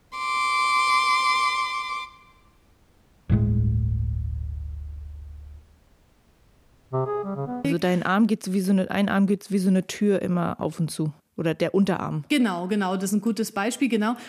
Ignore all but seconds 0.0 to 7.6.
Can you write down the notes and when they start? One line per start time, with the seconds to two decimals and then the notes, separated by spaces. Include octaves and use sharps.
0.19 C6 D6
3.29 D1 G1 A2 G#3
6.93 C3
7.06 G#4
7.24 G3
7.35 C#3
7.47 B3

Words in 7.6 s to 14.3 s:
Also dein Arm geht wie so eine, ein Arm geht wie so eine Tür immer auf und zu. Oder der Unterarm. Genau, genau. Das ist ein gutes Beispiel, genau.